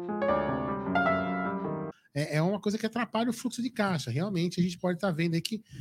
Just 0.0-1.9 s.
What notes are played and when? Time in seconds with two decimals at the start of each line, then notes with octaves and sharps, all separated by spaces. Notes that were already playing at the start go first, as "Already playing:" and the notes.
Already playing: F3
0.09 G#3
0.22 C#5
0.28 D2 D5
0.48 C3
0.68 G3
0.86 F#2
0.95 F5
1.06 F#2 E5
1.26 F#2
1.45 G3
1.65 D#3